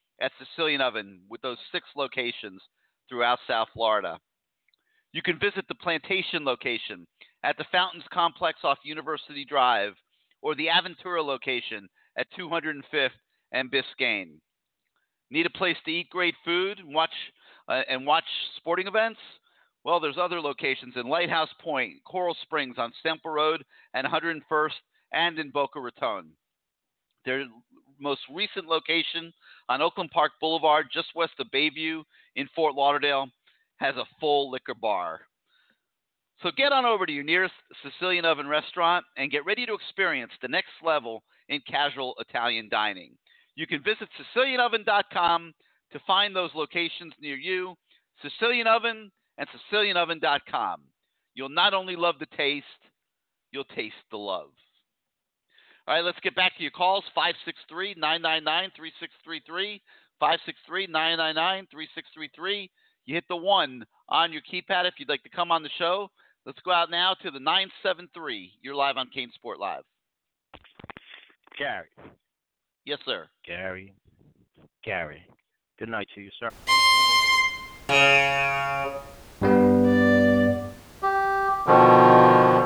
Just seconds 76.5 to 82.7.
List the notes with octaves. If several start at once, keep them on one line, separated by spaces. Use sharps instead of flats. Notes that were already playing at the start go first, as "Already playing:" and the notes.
C6
C#3
G2 G3 B3
D5
G4
B2 D3 D#3 F3